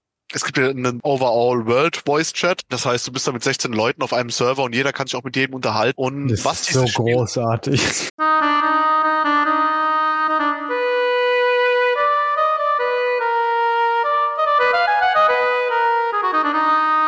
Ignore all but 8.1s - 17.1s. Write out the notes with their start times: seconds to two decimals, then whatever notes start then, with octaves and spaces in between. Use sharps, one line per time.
8.20 D#4
8.41 D4
8.62 D#4
9.03 D#4
9.25 D4
9.45 D#4
10.28 D#4
10.39 D4
10.70 B4
11.96 D5
12.37 D#5
12.58 D5
12.79 B4
13.20 A#4
14.04 D5
14.38 D#5
14.46 D5
14.59 B4
14.73 F5
14.87 G#5
15.01 F#5
15.15 D#5
15.29 B4
15.70 A#4
16.13 G#4
16.23 F#4
16.33 D#4
16.44 D4
16.54 D#4